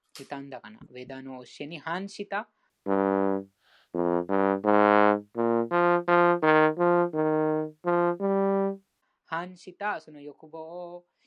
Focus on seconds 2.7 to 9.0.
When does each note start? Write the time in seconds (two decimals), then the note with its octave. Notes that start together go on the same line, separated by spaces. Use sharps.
2.87 G2
3.94 F2
4.29 G2
4.64 G#2
5.36 A#2
5.71 F3
6.08 F3
6.43 D#3
6.78 F3
7.14 D#3
7.85 F3
8.20 G3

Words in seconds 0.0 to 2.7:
たんだかな。ヴェダの教えに反した、